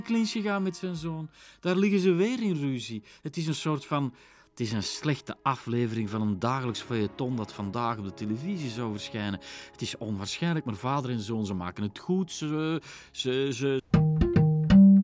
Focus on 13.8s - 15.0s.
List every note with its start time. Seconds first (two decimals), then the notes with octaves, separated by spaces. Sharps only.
13.94 D#3
14.21 F4
14.36 D#3
14.70 G3